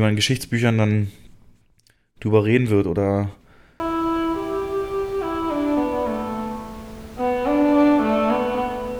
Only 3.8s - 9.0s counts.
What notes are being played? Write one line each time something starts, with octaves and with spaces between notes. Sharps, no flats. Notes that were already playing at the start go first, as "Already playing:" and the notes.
Already playing: E4
G4
E4
D4
B3
A3
B3
D4
D4
A3
B3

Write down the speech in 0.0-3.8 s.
man in Geschichtsbüchern dann drüber reden wird oder